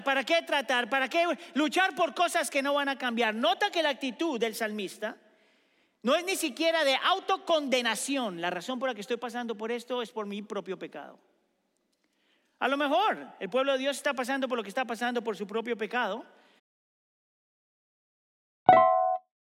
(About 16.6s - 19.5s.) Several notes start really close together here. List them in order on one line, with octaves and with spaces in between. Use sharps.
F#5 E5 C6